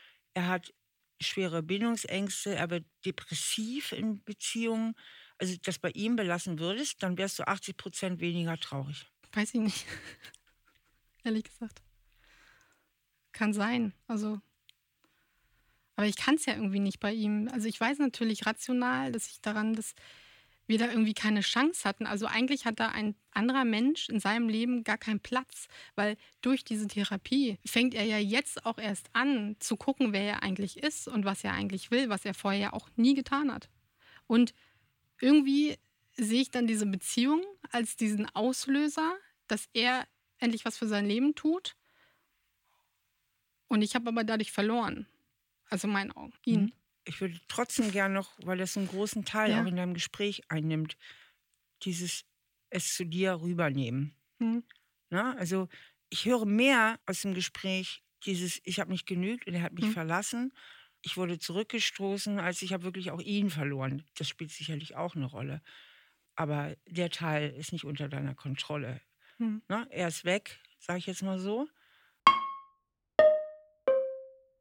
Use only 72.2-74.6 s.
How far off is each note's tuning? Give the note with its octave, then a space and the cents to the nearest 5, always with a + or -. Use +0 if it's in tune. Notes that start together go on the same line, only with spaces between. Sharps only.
C#6 -30
D#5 -15
C5 +20